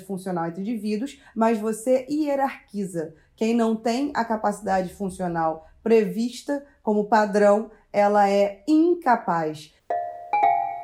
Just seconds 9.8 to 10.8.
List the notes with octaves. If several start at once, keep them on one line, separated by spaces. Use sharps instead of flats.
D#5 F5
G#5
F5 G5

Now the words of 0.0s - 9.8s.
funcional entre indivíduos, mas você hierarquiza. Quem não tem a capacidade funcional prevista como padrão, ela é incapaz.